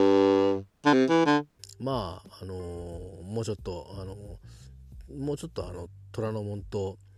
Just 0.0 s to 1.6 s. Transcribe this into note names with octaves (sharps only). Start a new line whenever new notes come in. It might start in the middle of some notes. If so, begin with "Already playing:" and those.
Already playing: G2
D3
C3
E3
D3